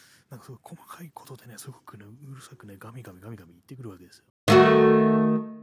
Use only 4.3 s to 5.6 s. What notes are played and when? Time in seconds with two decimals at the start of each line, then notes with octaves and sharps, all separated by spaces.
4.48 D#3 A3 F#4